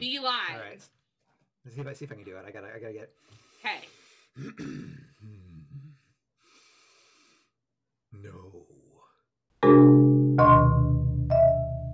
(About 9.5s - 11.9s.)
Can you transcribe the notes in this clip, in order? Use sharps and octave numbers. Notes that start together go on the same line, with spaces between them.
C3 G#3 D4 F#4 G#4 A#4
D2 B2 D#3 D#5 C6 C#6
D#5 E5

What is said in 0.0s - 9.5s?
the line All right. Let's see if I see if I can do it. I gotta. I gotta get. okay No,